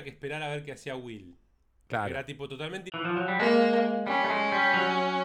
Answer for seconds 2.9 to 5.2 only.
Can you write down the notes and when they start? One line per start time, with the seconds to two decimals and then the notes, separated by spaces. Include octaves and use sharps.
2.94 E3
3.05 F3
3.17 F#3
3.28 G3
3.39 G#3 A#3
4.07 G3 C#4
4.24 A3
4.30 G#3
4.52 G3
4.74 F#3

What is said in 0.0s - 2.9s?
que esperar a ver qué hacía Will. Claro. Era tipo totalmente